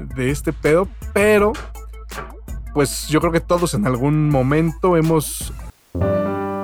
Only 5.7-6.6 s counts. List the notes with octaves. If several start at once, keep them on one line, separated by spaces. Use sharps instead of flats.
F2
G2 D4
G3